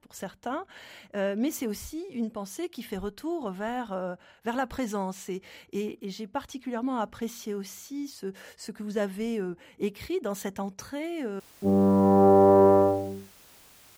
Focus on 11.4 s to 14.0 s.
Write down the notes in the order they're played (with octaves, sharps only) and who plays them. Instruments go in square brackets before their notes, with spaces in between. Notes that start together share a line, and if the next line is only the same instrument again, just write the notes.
[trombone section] G2 G3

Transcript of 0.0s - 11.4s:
pour certains, euh, mais c'est aussi une pensée qui fait retour vers euh, vers la présence. Et, j'ai particulièrement apprécié aussi ce, que vous avez euh, écrit dans cette entrée